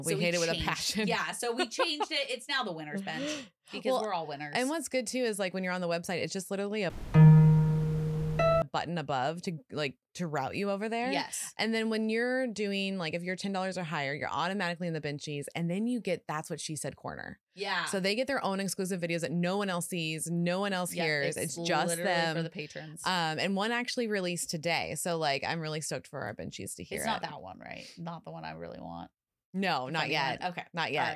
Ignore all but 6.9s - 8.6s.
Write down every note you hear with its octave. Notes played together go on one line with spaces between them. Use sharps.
D#3
E5